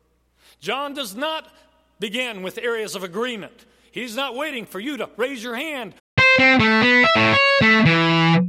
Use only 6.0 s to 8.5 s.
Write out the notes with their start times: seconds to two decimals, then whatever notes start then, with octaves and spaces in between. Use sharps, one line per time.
6.18 C5
6.39 C4
6.60 A3
6.82 B3
7.04 E5
7.16 A2
7.33 C#5
7.61 A3
7.86 E3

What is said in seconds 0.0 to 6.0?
John does not begin with areas of agreement. He's not waiting for you to raise your hand.